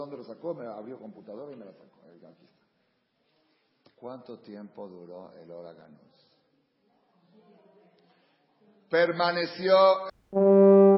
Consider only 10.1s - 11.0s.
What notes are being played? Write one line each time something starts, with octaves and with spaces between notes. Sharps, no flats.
G3